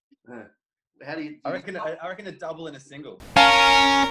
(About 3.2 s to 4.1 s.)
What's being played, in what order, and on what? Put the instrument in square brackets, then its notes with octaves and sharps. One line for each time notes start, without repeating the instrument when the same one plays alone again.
[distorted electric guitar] C#4 [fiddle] A#4 [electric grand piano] F5 G#5 A5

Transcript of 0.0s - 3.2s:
Uh, How do you? I reckon. I, I reckon a double and a single.